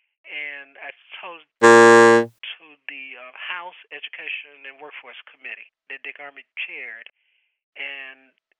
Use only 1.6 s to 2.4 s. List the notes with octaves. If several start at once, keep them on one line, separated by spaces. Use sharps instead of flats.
A#2